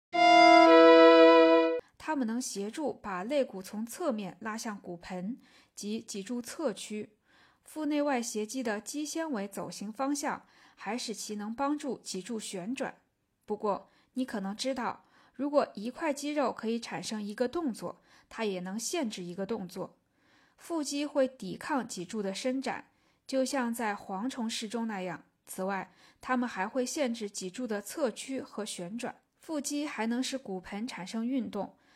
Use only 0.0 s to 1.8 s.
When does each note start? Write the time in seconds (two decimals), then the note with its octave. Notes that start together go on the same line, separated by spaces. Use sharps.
0.16 E4 F5
0.71 B4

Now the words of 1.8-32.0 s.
它们能协助把肋骨从侧面拉向骨盆及脊柱侧屈。腹内外斜肌的肌纤维走行方向，还使其能帮助脊柱旋转。不过，你可能知道，如果一块肌肉可以产生一个动作，它也能限制一个动作。腹肌会抵抗脊柱的伸展，就像在蝗虫式中那样。此外，它们还会限制脊柱的侧屈和旋转。腹肌还能使骨盆产生运动，